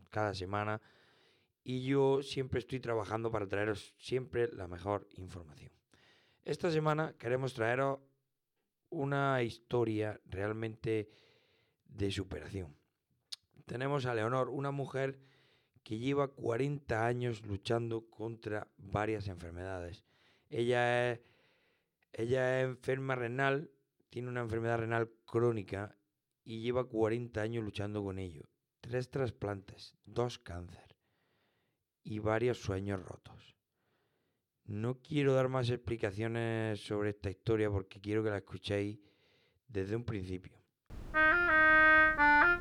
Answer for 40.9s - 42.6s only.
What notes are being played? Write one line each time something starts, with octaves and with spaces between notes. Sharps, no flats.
D#4
F4
D#4
D4
F4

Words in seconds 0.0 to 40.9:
cada semana y yo siempre estoy trabajando para traeros siempre la mejor información. Esta semana queremos traeros una historia realmente de superación. Tenemos a Leonor, una mujer que lleva 40 años luchando contra varias enfermedades. Ella es, ella es enferma renal, tiene una enfermedad renal crónica y lleva 40 años luchando con ello. Tres trasplantes, dos cáncer y varios sueños rotos. No quiero dar más explicaciones sobre esta historia porque quiero que la escuchéis desde un principio.